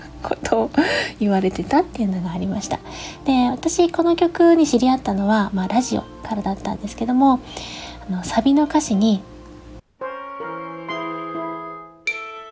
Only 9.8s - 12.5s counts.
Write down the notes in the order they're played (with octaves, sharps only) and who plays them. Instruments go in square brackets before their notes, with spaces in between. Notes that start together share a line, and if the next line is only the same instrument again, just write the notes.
[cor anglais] C#4 [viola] A#4 [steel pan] C5
[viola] E3 C5 [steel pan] A#4
[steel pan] E4 C6 [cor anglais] G#4
[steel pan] E4
[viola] A4 E5 [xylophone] D7